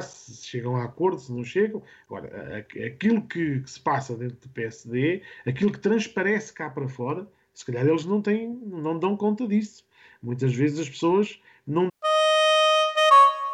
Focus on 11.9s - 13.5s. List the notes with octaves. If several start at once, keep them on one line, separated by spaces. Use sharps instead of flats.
D#5
D#5
C#5